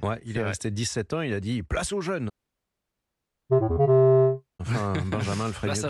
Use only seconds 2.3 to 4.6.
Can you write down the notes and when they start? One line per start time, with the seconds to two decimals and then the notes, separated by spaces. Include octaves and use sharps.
3.51 C3
3.60 A2
3.69 E2
3.78 C#3
3.87 C3